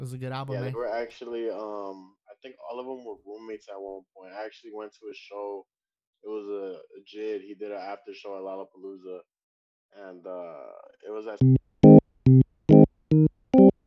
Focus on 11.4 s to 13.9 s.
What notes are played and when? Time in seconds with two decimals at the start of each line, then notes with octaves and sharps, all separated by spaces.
11.41 C3
11.83 D#3 G#3 C4
12.26 C3
12.69 D#3 G#3 C4
13.11 D#3
13.54 G3 C4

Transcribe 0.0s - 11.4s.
was a good album, Yeah, they man. were actually. Um, I think all of them were roommates at one point. I actually went to a show. It was a, a Jid. He did an after show at Lollapalooza, and uh, it was at